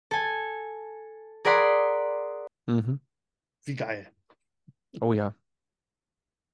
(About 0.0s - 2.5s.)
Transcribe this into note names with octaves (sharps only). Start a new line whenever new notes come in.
A4 G#5
G#4 A#4 D5 F#5 B5 C6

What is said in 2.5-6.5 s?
Mhm. Wie geil. Oh ja.